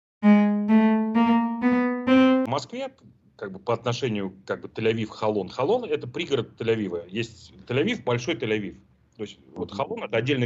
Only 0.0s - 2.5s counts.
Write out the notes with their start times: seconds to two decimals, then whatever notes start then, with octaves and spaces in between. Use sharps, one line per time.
0.24 G#3
0.69 A3
1.15 A#3
1.62 B3
2.08 C4